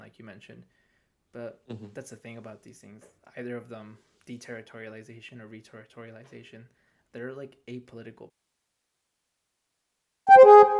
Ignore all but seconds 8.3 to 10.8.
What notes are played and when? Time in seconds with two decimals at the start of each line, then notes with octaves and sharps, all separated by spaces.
10.29 G5
10.37 C5
10.44 G#4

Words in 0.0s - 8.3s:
like you mentioned. But Mhm. that's the thing about these things. Either of them, deterritorialization or reterritorialization, they're like apolitical